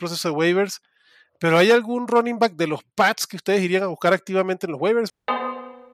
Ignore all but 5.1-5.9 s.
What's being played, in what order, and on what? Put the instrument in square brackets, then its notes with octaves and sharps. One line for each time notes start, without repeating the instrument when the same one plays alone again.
[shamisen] B3 C5